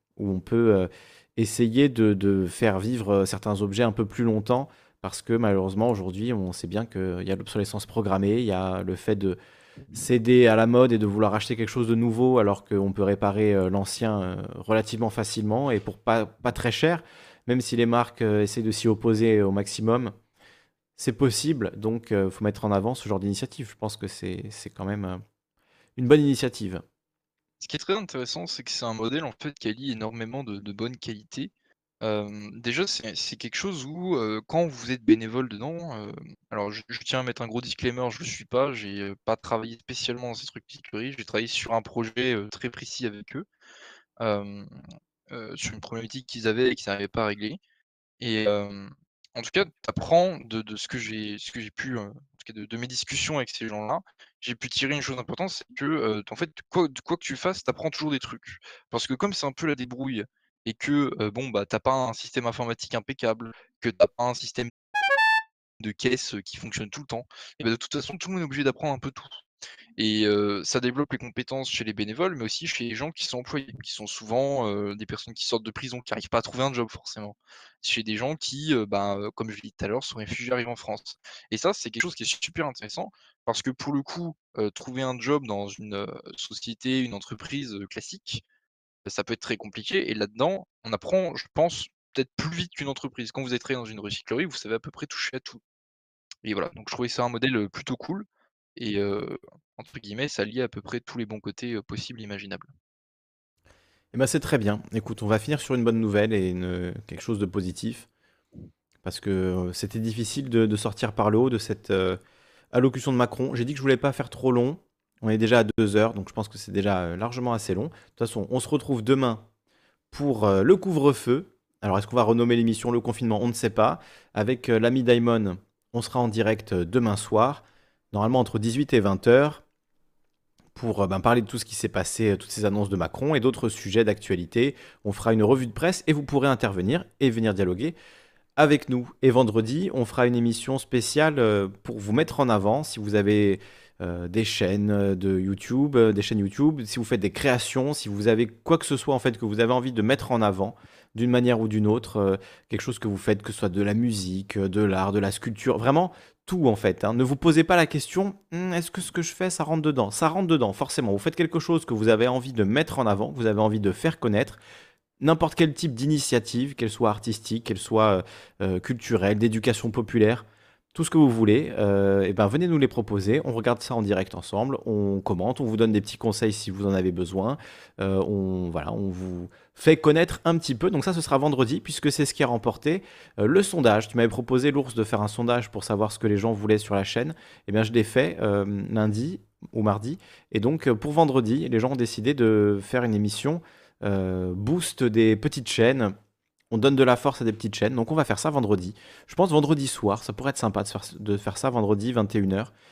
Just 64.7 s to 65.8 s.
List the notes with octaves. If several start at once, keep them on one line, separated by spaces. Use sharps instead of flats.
G#5
G5
C#5
A5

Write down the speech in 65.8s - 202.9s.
de caisse qui fonctionne tout le temps, et bah, de toute façon tout le monde est obligé d'apprendre un peu tout. Et ça développe les compétences chez les bénévoles, mais aussi chez les gens qui sont employés, qui sont souvent des personnes qui sortent de prison, qui n'arrivent pas à trouver un job forcément. Chez des gens qui, bah, comme je l'ai dit tout à l'heure, sont réfugiés arrivent en France. Et ça, c'est quelque chose qui est super intéressant, parce que pour le coup, trouver un job dans une société, une entreprise classique, ça peut être très compliqué. Et là-dedans, on apprend, je pense, peut-être plus vite qu'une entreprise. Quand vous êtes dans une recyclerie, vous savez à peu près toucher à tout. Et voilà, donc je trouvais ça un modèle plutôt cool. Et entre guillemets, ça liait à peu près tous les bons côtés possibles, imaginables. Eh ben c'est très bien. Écoute, on va finir sur une bonne nouvelle et quelque chose de positif. Parce que c'était difficile de, sortir par le haut de cette allocution de Macron. J'ai dit que je voulais pas faire trop long. On est déjà à deux heures, donc je pense que c'est déjà euh, largement assez long. De toute façon, on se retrouve demain pour euh, le couvre-feu. Alors, est-ce qu'on va renommer l'émission le confinement? On ne sait pas. Avec euh, l'ami Daimon, on sera en direct demain soir, normalement entre 18 et 20 heures, pour ben, parler de tout ce qui s'est passé, toutes ces annonces de Macron et d'autres sujets d'actualité. On fera une revue de presse et vous pourrez intervenir et venir dialoguer avec nous. Et vendredi, on fera une émission spéciale pour vous mettre en avant si vous avez euh, des chaînes euh, de YouTube, euh, des chaînes YouTube, si vous faites des créations, si vous avez quoi que ce soit en fait que vous avez envie de mettre en avant d'une manière ou d'une autre, quelque chose que vous faites, que ce soit de la musique, de l'art, de la sculpture, vraiment tout en fait. Hein. Ne vous posez pas la question, hum, est-ce que ce que je fais, ça rentre dedans? Ça rentre dedans, forcément. Vous faites quelque chose que vous avez envie de mettre en avant, vous avez envie de faire connaître n'importe quel type d'initiative, qu'elle soit artistique, qu'elle soit culturelle, d'éducation populaire, tout ce que vous voulez, euh, et ben venez nous les proposer. On regarde ça en direct ensemble, on commente, on vous donne des petits conseils si vous en avez besoin. Euh, on voilà, on vous fait connaître un petit peu. Donc ça, ce sera vendredi puisque c'est ce qui a remporté euh, le sondage. Tu m'avais proposé l'ours de faire un sondage pour savoir ce que les gens voulaient sur la chaîne. Et eh bien je l'ai fait lundi ou mardi. Et donc pour vendredi, les gens ont décidé de faire une émission boost des petites chaînes on donne de la force à des petites chaînes. Donc on va faire ça vendredi. Je pense vendredi soir, ça pourrait être sympa de faire, ça vendredi 21h.